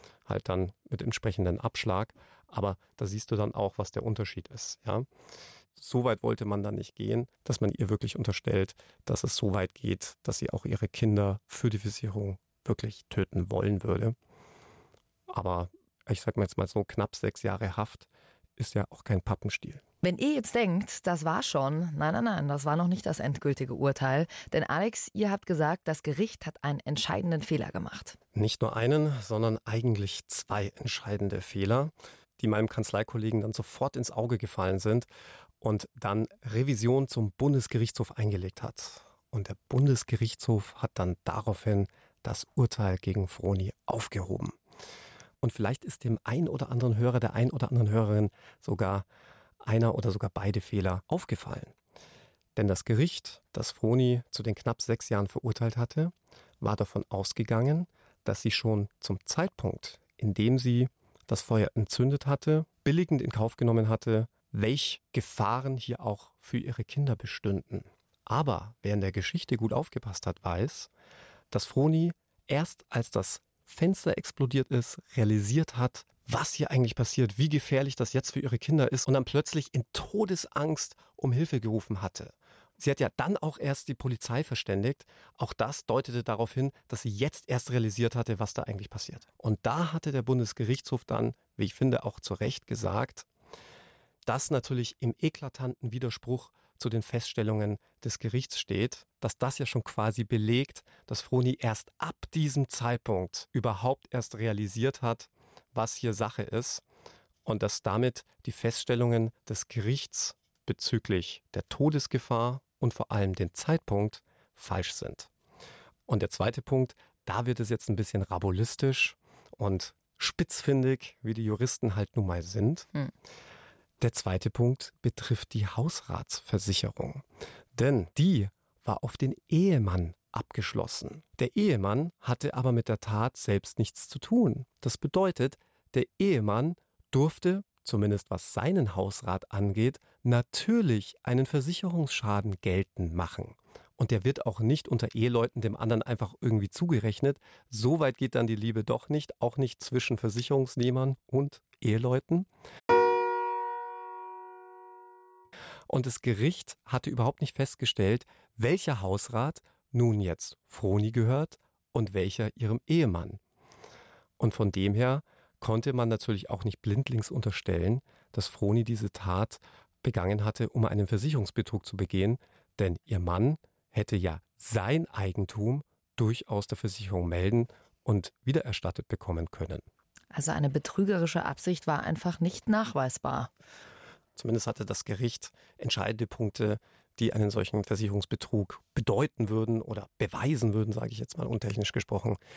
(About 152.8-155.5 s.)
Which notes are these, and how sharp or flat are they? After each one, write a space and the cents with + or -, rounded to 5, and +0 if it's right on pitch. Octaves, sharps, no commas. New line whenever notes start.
F#4 +0 A#4 +35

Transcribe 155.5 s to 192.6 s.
Und das Gericht hatte überhaupt nicht festgestellt, welcher Hausrat nun jetzt Froni gehört und welcher ihrem Ehemann. Und von dem her konnte man natürlich auch nicht blindlings unterstellen, dass Froni diese Tat begangen hatte, um einen Versicherungsbetrug zu begehen, denn ihr Mann hätte ja sein Eigentum durchaus der Versicherung melden und wiedererstattet bekommen können. Also eine betrügerische Absicht war einfach nicht nachweisbar. Zumindest hatte das Gericht entscheidende Punkte, die einen solchen Versicherungsbetrug bedeuten würden oder beweisen würden, sage ich jetzt mal untechnisch gesprochen,